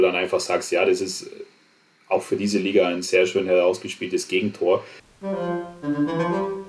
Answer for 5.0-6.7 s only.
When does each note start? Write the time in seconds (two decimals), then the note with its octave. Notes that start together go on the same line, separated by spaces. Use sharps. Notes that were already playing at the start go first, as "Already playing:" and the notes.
5.22 G3
5.34 F3
5.83 D3
5.94 D3
6.07 E3
6.18 F3
6.31 G3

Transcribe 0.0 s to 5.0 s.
dann einfach sagst, ja, das ist auch für diese Liga ein sehr schön herausgespieltes Gegentor,